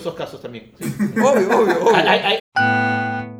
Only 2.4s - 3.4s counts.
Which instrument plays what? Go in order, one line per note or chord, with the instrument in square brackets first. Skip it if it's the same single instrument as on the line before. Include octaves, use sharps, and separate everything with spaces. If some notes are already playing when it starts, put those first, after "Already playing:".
[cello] A2 B3 [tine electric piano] G5 F#6